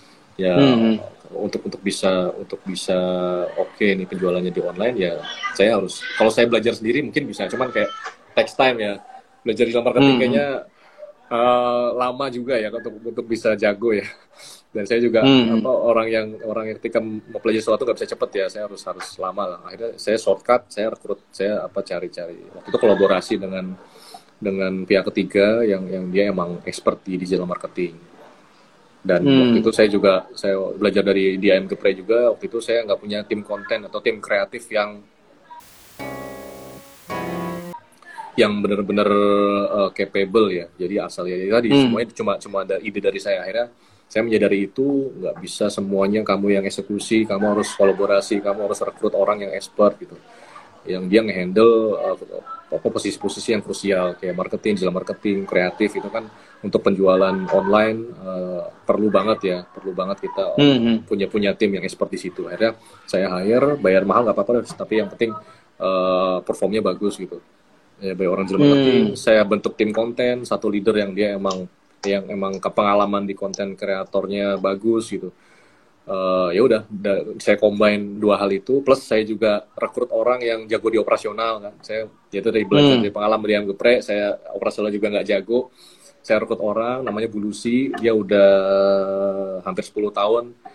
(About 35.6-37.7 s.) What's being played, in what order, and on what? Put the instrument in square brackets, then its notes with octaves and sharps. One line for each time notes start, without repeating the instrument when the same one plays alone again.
[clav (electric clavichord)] C2 G#3 D5 [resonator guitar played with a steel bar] C#4
[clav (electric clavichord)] C2 G2 [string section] F3 [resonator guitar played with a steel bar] G#3 B3 [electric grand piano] E4 B5 C#6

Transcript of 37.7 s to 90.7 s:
yang benar-benar uh, capable ya jadi asal ya tadi Hmm. semuanya cuma cuma ada ide dari saya akhirnya saya menyadari itu nggak bisa semuanya kamu yang eksekusi kamu harus kolaborasi kamu harus rekrut orang yang expert gitu yang dia ngehandle uh, apa posisi-posisi yang krusial kayak marketing, digital marketing, kreatif itu kan untuk penjualan online uh, perlu banget ya, perlu banget kita Hmm, hmm. punya punya tim yang expert di situ. Akhirnya saya hire, bayar mahal nggak apa-apa, tapi yang penting uh, performnya bagus gitu. Ya, bayar orang digital Hmm. marketing, saya bentuk tim konten, satu leader yang dia emang yang emang kepengalaman di konten kreatornya bagus gitu. Eh, ya udah da- saya combine dua hal itu plus saya juga rekrut orang yang jago di operasional kan. Saya yaitu dari belajar Hmm. dari pengalaman dari yang geprek saya operasional juga nggak jago. Saya rekrut orang namanya Bulusi dia udah hampir 10 tahun